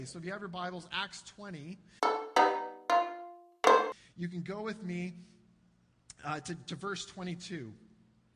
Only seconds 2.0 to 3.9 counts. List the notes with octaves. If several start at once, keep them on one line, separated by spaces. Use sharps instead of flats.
A4
G3 B3 D#4
F4
A3 C5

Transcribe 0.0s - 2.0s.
So if you have your Bibles, Acts 20,